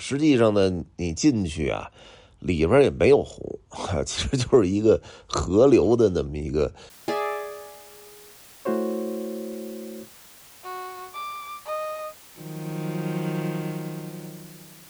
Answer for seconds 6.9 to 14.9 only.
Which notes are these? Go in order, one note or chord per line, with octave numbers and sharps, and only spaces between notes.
G#4 D5 E5
A3 E4 F#4 C5 C#5
F#4
D6
D#5
D#3 F3 F#3